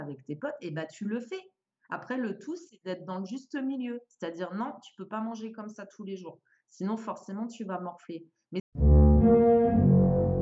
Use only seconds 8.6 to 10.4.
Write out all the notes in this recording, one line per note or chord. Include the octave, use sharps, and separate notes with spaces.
D2
A#3
F#1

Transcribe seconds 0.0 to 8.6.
avec tes potes, et eh bah ben, tu le fais. Après, le tout, c'est d'être dans le juste milieu. C'est-à-dire, non, tu peux pas manger comme ça tous les jours. Sinon, forcément, tu vas morfler. Mais